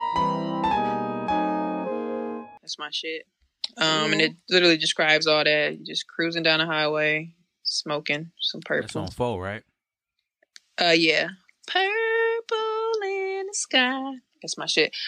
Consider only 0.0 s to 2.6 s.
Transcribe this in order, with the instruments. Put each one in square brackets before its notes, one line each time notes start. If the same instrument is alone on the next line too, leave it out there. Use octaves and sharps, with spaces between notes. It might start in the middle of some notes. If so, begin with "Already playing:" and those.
Already playing: [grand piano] A#5 B5
[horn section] E3 G3 C4 [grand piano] B5
[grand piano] A5
[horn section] B2 G3 A#3 D#4 G#4 [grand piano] G#5
[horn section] F#3 A3 C4 D#4 [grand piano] G#5
[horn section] A#3 D#4 G#4 C5